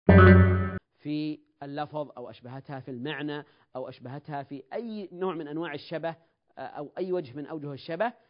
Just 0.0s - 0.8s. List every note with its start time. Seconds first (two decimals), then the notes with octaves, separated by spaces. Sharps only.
0.09 F#2 G3
0.18 F#3
0.26 G3